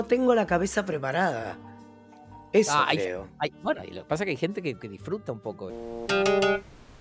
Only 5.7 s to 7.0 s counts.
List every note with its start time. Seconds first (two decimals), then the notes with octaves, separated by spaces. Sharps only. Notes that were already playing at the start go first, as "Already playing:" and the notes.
Already playing: A#2
6.09 F3 G3
6.26 G#3
6.42 G#3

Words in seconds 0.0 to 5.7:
tengo la cabeza preparada. Eso ah, creo. bueno, y lo que pasa es que hay gente que, disfruta un poco